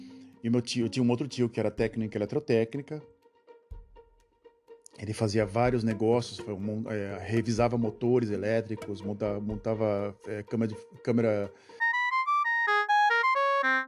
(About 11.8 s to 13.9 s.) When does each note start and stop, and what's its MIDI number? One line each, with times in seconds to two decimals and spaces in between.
11.81 11.89 82
11.93 12.10 83
12.11 12.21 84
12.27 12.42 86
12.45 12.67 82
12.68 12.81 68
12.89 13.07 80
13.10 13.19 70
13.23 13.32 84
13.35 13.63 73
13.63 13.79 60